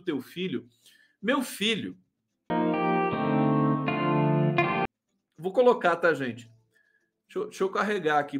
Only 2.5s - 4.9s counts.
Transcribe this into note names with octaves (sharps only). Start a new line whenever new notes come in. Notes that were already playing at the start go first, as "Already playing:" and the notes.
Already playing: F3 A#3 D#4
G4
D3 A3 C4 D#4
D3 F3 A3 D4 F4
F4
F3 A#3 D4 G4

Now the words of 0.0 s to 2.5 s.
teu filho. Meu filho,